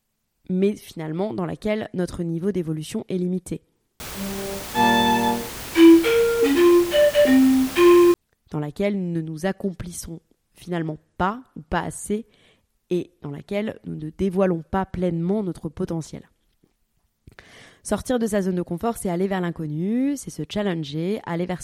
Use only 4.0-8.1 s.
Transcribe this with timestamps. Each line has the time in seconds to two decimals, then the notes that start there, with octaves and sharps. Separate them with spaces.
4.16 G3
4.75 A#2 G3 A#3 A5
5.76 E4
6.04 A#4
6.44 C#4
6.56 F4
6.92 D5
7.14 D5
7.26 C4
7.76 F4